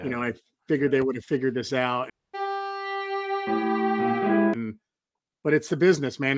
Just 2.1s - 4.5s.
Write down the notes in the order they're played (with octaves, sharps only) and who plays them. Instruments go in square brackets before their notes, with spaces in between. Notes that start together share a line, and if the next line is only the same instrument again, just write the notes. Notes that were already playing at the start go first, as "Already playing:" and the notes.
[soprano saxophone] G4
[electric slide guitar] A2
A#2
G#3 E4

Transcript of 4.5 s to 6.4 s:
And but it's the business, man.